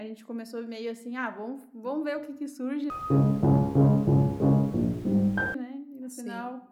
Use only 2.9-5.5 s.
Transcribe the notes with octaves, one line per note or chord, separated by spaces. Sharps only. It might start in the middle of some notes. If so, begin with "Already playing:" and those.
Already playing: D#6
C#3 G#3
C#2
C#3 G#3
C#2
C#3 G#3
A#1
G#2 G3
G6